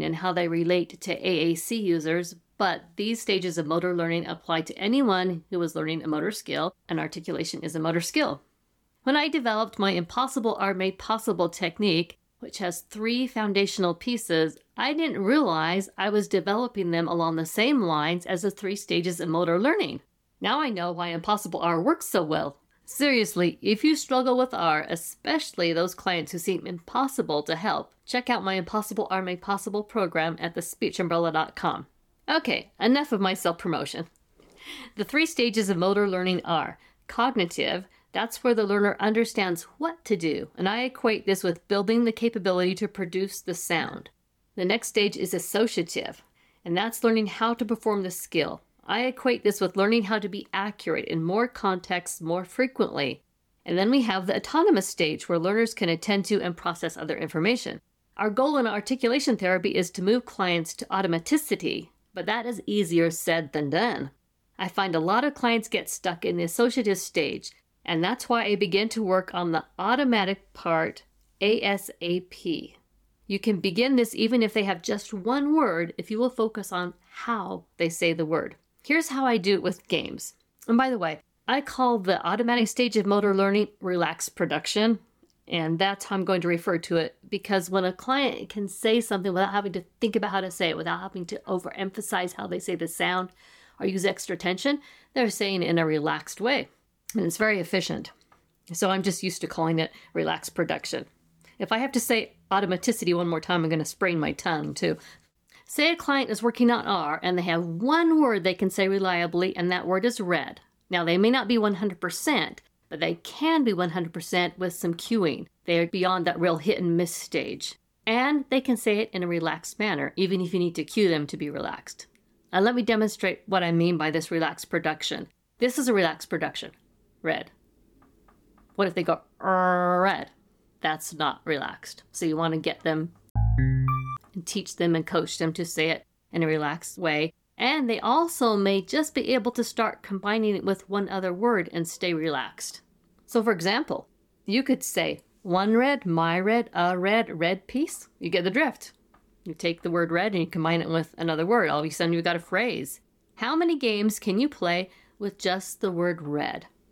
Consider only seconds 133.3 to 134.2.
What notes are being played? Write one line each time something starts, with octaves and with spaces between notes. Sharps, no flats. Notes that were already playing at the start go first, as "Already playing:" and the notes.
A1
C3
D6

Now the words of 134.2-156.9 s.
and teach them and coach them to say it in a relaxed way. And they also may just be able to start combining it with one other word and stay relaxed. So, for example, you could say, one red, my red, a red, red piece. You get the drift. You take the word red and you combine it with another word. All of a sudden, you've got a phrase. How many games can you play with just the word red?